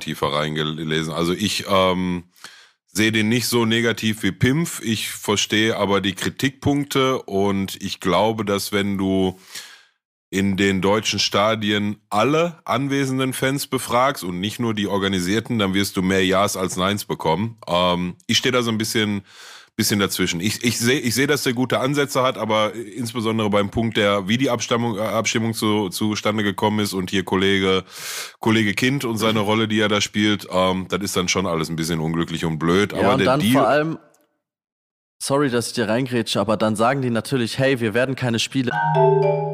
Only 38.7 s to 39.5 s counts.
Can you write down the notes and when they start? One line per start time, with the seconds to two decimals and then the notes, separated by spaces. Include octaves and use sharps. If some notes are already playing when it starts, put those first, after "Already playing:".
38.71 D#3 F#5 G#5 A#5 G6
38.95 G4 G#4 E5 A5
39.22 D5 G#5